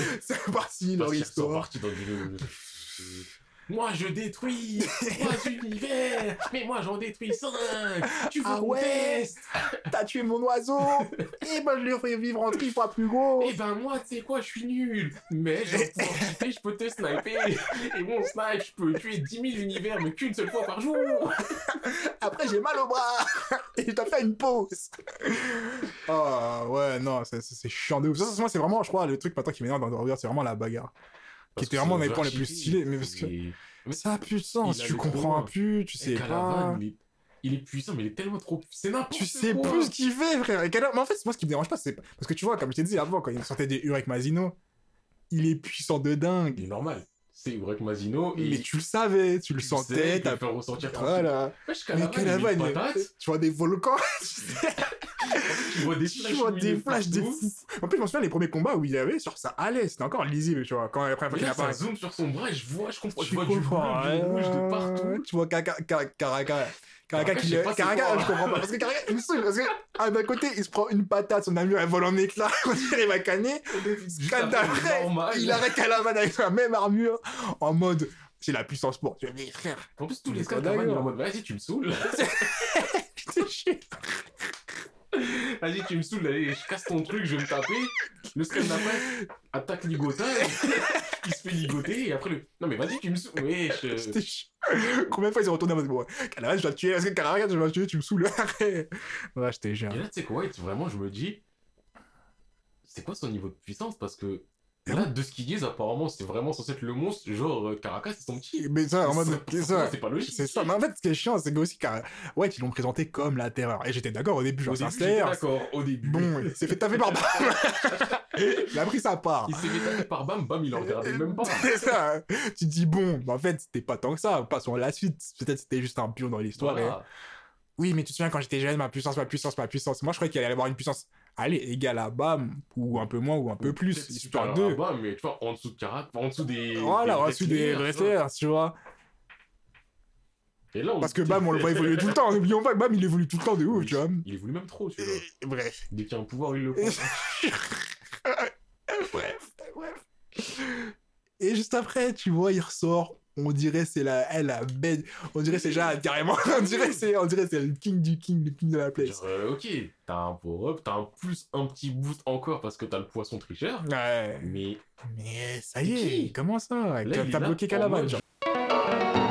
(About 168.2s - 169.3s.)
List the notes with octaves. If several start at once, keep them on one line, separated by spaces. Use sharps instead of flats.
E4 C#5
B3
A4 A#4 C#5 D5 E5
G3 A#3
F#4
G2 B2 A4 A#5